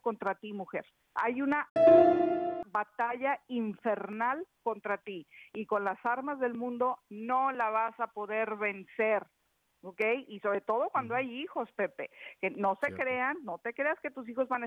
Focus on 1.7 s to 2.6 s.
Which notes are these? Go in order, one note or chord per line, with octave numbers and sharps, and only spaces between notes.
E5
F4
F5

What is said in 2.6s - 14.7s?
batalla infernal contra ti y con las armas del mundo no la vas a poder vencer. ¿Ok? Y sobre todo cuando hay hijos, Pepe, que no se Cierto. crean, no te creas que tus hijos van a